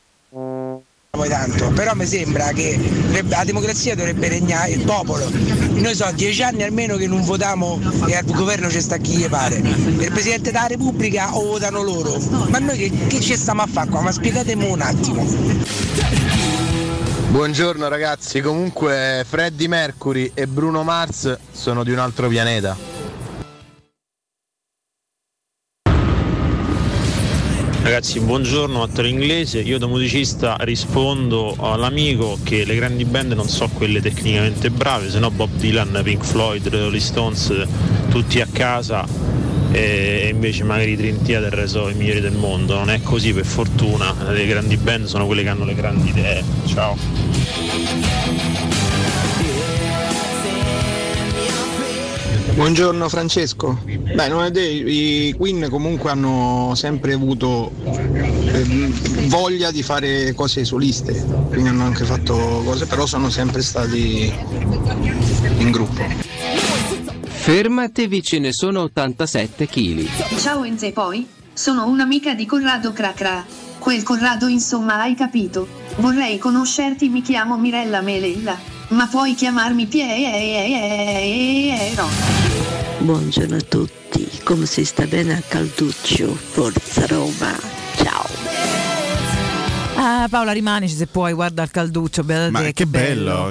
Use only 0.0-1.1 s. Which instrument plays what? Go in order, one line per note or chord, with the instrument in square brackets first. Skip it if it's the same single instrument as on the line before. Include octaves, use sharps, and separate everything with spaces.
[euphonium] C3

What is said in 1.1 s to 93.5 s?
poi tanto, però mi sembra che la democrazia dovrebbe regnare il popolo. Noi so dieci anni almeno che non votiamo e al governo ci sta chi gli pare. Il Presidente della Repubblica o votano loro. Ma noi che, che ci stiamo a fare qua? Ma spiegatemi un attimo. Buongiorno ragazzi, comunque Freddie Mercury e Bruno Mars sono di un altro pianeta. Ragazzi, buongiorno, attore inglese. Io da musicista rispondo all'amico che le grandi band non so quelle tecnicamente brave, se no Bob Dylan, Pink Floyd, Rolling Stones, tutti a casa e invece magari Dream Theater sono i migliori del mondo. Non è così per fortuna, le grandi band sono quelle che hanno le grandi idee. Ciao. Buongiorno Francesco. Beh, non è detto, i Queen comunque hanno sempre avuto ehm, voglia di fare cose soliste, quindi hanno anche fatto cose, però sono sempre stati in gruppo. Fermatevi, ce ne sono 87 kg. Ciao Enze poi, sono un'amica di Corrado Cracra. quel Corrado insomma hai capito. Vorrei conoscerti, mi chiamo Mirella Melella, ma puoi chiamarmi Piero. Buongiorno a tutti, come si sta bene a Calduccio? Forza Roma, ciao! Ah, Paola rimanici se puoi, guarda il calduccio, Ma te, che bello,